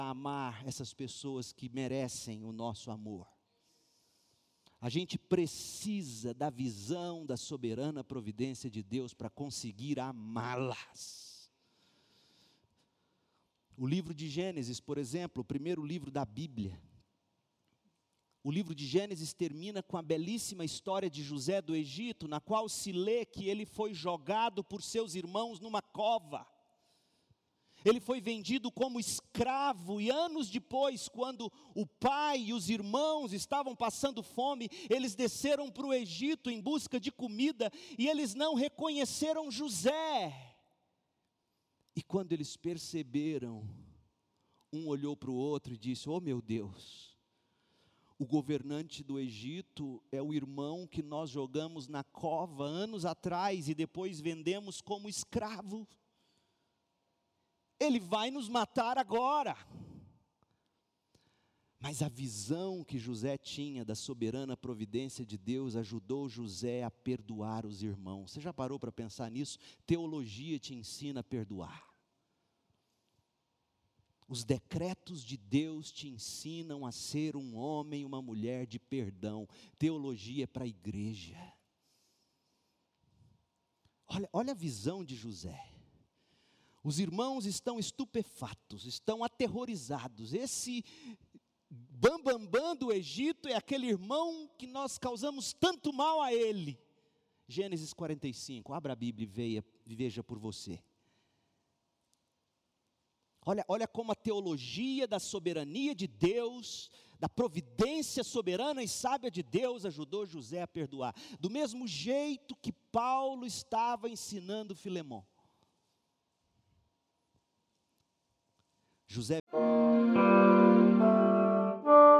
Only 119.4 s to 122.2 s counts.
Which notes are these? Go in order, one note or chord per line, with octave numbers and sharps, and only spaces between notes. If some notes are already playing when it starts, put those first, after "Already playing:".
D#3 A#3 C4 F4
G3 B4
A3
D4 G#4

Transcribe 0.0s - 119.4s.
amar essas pessoas que merecem o nosso amor. A gente precisa da visão da soberana providência de Deus para conseguir amá-las. O livro de Gênesis, por exemplo, o primeiro livro da Bíblia. O livro de Gênesis termina com a belíssima história de José do Egito, na qual se lê que ele foi jogado por seus irmãos numa cova ele foi vendido como escravo, e anos depois, quando o pai e os irmãos estavam passando fome, eles desceram para o Egito em busca de comida, e eles não reconheceram José. E quando eles perceberam, um olhou para o outro e disse: Oh meu Deus, o governante do Egito é o irmão que nós jogamos na cova anos atrás e depois vendemos como escravo. Ele vai nos matar agora. Mas a visão que José tinha da soberana providência de Deus ajudou José a perdoar os irmãos. Você já parou para pensar nisso? Teologia te ensina a perdoar. Os decretos de Deus te ensinam a ser um homem, uma mulher de perdão. Teologia é para a igreja. Olha, olha a visão de José. Os irmãos estão estupefatos, estão aterrorizados. Esse bambambam bam, bam do Egito é aquele irmão que nós causamos tanto mal a ele. Gênesis 45, abra a Bíblia e veja, veja por você. Olha, olha como a teologia da soberania de Deus, da providência soberana e sábia de Deus ajudou José a perdoar. Do mesmo jeito que Paulo estava ensinando Filemão. José